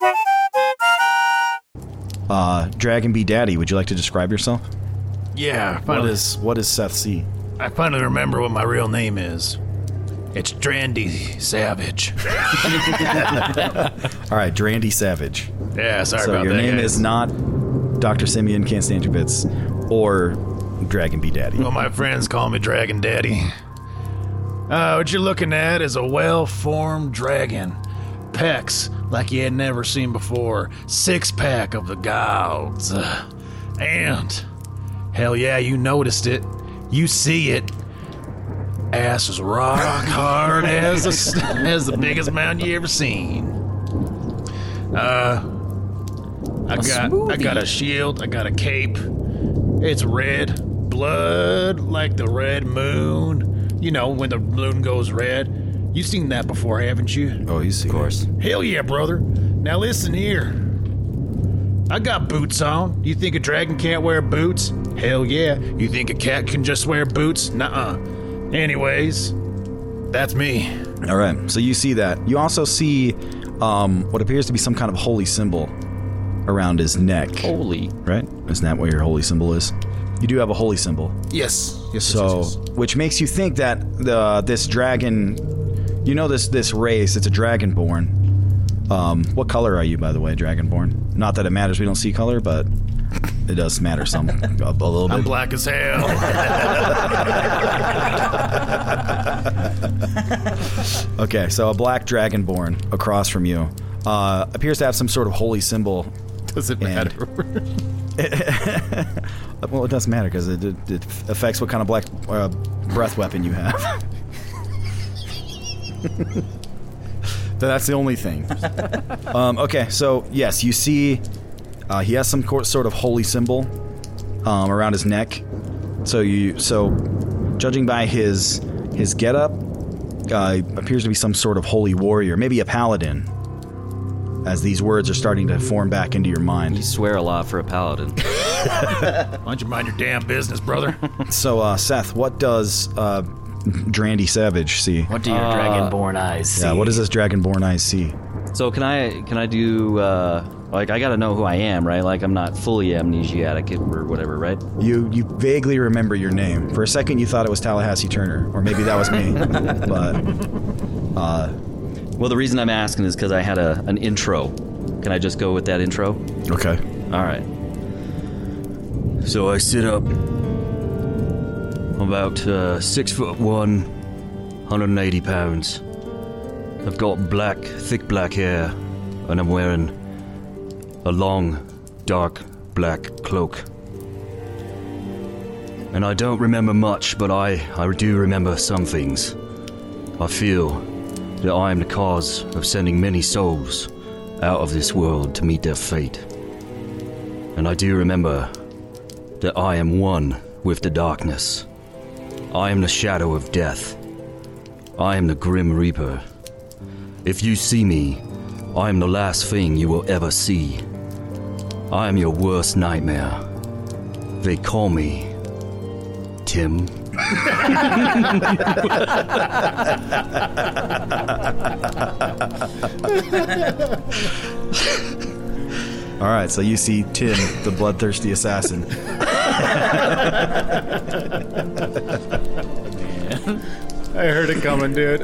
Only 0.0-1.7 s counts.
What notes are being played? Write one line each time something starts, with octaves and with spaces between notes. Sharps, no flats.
F#4 D#5 B5
A5
G5
C5 G#5
F5 A#5 F6
G5 A#5 F#6